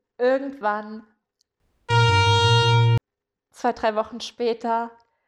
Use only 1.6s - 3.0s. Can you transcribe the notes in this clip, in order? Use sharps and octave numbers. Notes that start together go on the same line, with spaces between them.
A#2 A#4
G2
G#2
A#2
A#2